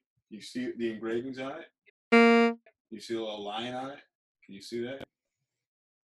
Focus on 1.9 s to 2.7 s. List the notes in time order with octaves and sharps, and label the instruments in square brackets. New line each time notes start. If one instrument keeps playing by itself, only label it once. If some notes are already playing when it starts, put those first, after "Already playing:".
[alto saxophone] A#3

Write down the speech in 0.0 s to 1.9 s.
you see the engravings on it.